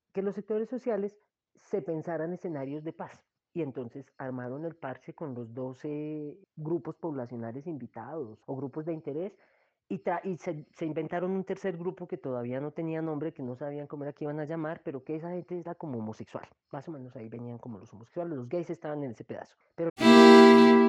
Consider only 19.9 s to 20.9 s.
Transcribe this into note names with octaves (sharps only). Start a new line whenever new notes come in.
A#3 E4 G4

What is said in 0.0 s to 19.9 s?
que los sectores sociales se pensaran escenarios de paz y entonces armaron el parche con los 12 grupos poblacionales invitados o grupos de interés y, se, inventaron un tercer grupo que todavía no tenía nombre, que no sabían cómo era que iban a llamar, pero que esa gente era como homosexual. Más o menos ahí venían como los homosexuales, los gays estaban en ese pedazo, pero